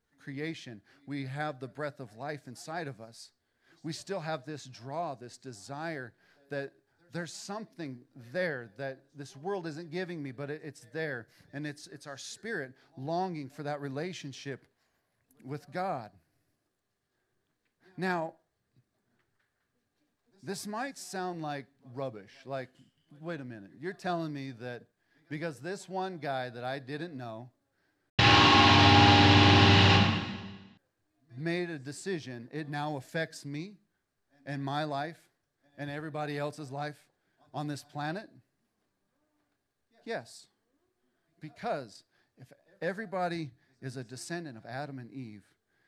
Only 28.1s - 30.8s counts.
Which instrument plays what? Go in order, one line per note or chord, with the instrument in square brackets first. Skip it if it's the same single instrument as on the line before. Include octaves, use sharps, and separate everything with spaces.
[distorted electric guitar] G2 A#2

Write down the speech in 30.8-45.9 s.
made a decision, it now affects me and my life and everybody else's life on this planet? Yes. Because if everybody is a descendant of Adam and Eve,